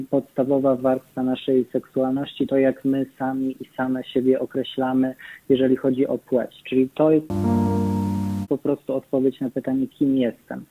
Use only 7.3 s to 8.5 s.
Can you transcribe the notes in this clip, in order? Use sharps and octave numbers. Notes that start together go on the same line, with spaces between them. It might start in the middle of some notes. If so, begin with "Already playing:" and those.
Already playing: G2 F3 F4
A#3
A#3